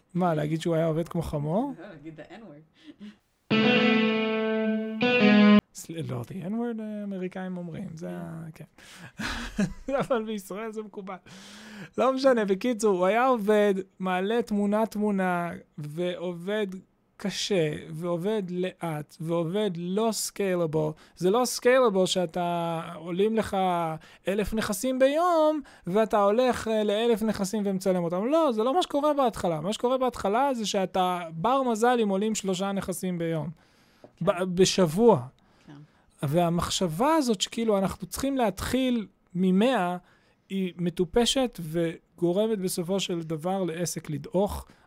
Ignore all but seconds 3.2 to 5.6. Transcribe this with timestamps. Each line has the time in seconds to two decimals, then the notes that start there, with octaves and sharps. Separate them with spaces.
3.52 A3
3.63 B3
3.75 A3
5.02 B3
5.20 G#3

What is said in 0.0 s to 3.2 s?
מה, להגיד שהוא היה עובד כמו חמור? לא, להגיד the n-word.